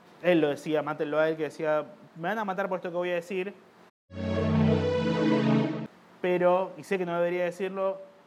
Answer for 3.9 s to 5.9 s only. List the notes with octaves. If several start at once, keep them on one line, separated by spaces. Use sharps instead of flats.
F#2 D#3 A3 C#5
B4
C#3 E3 A3 D#4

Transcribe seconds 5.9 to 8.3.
pero, y sé que no debería decirlo,